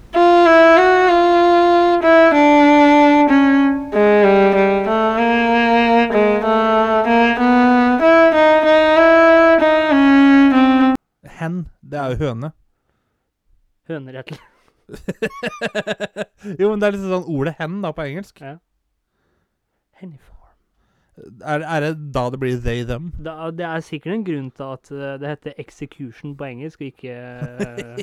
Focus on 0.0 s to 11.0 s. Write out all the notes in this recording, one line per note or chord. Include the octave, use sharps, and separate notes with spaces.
F4
E4
F#4
F4
E4
D4
C#4
G#3
G3
G3
A3
A#3
G#3
A3
A#3
B3
E4
D#4
D#4
E4
D#4
C#4
C4